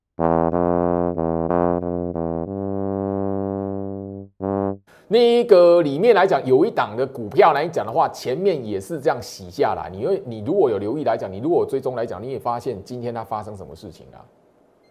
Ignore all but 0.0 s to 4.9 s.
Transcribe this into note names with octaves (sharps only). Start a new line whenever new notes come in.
E2
F2
E2
F2
F2
E2
G2
G2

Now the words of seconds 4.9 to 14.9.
那一个里面来讲，有一档的股票来讲的话，前面也是这样洗下来。你会，你如果有留意来讲，你如果追踪来讲，你也发现今天它发生什么事情了？